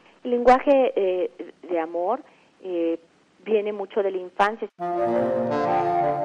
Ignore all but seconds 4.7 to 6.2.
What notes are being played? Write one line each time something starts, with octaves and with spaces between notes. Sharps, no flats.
F3 F5
F3 D5
A#2
C3 C5
A#2 D5
D3 F5
F3 G5
F3 F5
D3 D5